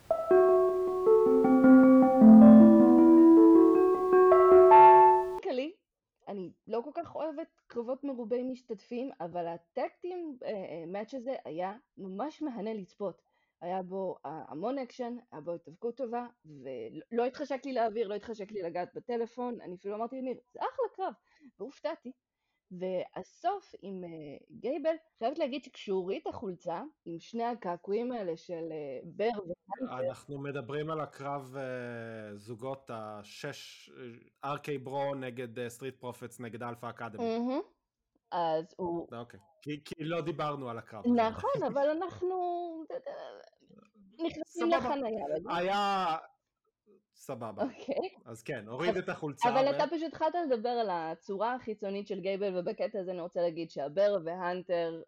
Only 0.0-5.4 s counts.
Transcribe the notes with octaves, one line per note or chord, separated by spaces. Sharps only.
E5
F#4
F#4
F#4
F#4
A4
C4
C4
C4
C4
C4
A3
D5
E4
B3
E4
E4
A4
F#4
F#4
F#4
F#4
E5
F#4
A5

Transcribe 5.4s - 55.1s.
כללי, אני לא כל כך אוהבת קרבות מרובי משתתפים, אבל ה tag team match הזה היה ממש מהנה לצפות. היה בו המון אקשן, היה בו התאבקות טובה, ולא התחשק לי להעביר, לא התחשק לי לגעת בטלפון, אני אפילו אמרתי לניר, זה אחלה קרב, והופתעתי. והסוף עם אה, גייבל, חייבת להגיד שכשהוא הוריד את החולצה, עם שני הקעקועים האלה של אה, בר ופנתר... אנחנו מדברים על הקרב אה, זוגות השש, RK-Bro נגד Street Profits נגד Alpha Academy. אז הוא... אוקיי, כי, כי לא דיברנו על הקרב. נכון, אבל אנחנו נכנסים לחניה. היה... סבבה. אוקיי. אז כן, הוריד את החולצה. אבל. אתה פשוט התחלת לדבר על הצורה החיצונית של גייבל, ובקטע הזה אני רוצה להגיד שהבר והאנטר,